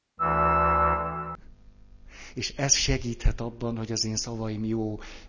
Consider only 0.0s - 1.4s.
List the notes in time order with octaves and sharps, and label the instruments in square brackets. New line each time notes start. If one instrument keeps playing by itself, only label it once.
[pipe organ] D2 E3 [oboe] E6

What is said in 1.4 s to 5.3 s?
És ez segíthet abban, hogy az én szavaim jó,